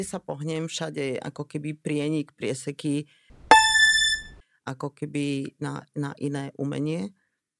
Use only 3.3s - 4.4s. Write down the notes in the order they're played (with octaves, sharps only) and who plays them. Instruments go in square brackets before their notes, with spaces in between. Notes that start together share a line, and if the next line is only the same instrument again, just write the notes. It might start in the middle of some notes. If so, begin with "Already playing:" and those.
[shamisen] A5 [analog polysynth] A6